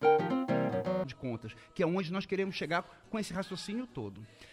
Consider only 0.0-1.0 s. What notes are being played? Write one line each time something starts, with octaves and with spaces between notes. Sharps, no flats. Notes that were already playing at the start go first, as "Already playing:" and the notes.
D3 A#4 G5
D#3 F3 G4
C4 F4
C3 E3 G3 A#3 C4
F#2 B2
E2 F#3